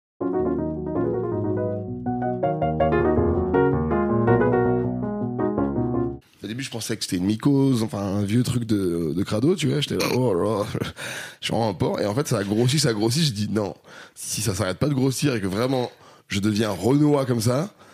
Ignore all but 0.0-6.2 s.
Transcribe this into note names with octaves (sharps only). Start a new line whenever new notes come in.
F#3 C#4 F4
D#4 F#4
D#2
C#4 F4
D#3 D#4
F#3
D#4
A#1 C#4 F4
G#4 B4
A#1 F#4 A#4
F4 G#4
G#2 D#4 F#4
D#4 F#4
F#3
B4 D#5
F#3
B1
B2 F#5
D#5 F#5
F#3
D#3 C#5 F5
D#2 C#5 F5
D#2 C#5 F5
F4 G#4
D#2
D#4 F#4
F1 F4 G#4
F#3
C#3 F#4 A#4
D#2
G#3 F4 G#4
A#2
B1 F#4 A#4
G#4 B4
B1
F#4 A#4
B1
B1
G#3
B2
G#3 D#4 F#4
C#2 C#4 F4
B2 D#4
C#2 C#4 F4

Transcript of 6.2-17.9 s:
Au début, je pensais que c'était une mycose, enfin un vieux truc de, de crado, tu vois. J'étais là, oh là, je suis un porc. Et en fait, ça a grossi, ça a grossi. Je dis non, si ça s'arrête pas de grossir et que vraiment je deviens renois comme ça,